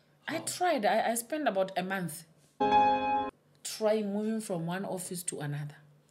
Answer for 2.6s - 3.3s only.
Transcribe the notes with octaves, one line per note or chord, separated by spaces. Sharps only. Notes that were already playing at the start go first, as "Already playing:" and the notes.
Already playing: C#3 G#3 C4 C5 G#5
G#5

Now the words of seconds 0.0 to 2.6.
I tried. I, I spent about a month